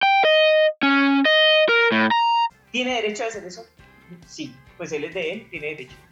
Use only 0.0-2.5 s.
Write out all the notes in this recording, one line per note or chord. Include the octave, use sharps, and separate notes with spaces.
G5
D#5
C#4
D#5
A#4
A2
A#5